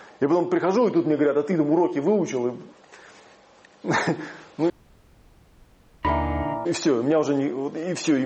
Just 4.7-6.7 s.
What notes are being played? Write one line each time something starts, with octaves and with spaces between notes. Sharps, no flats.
D#2 A#2 D3 E3 D#4 A#4 D5 B5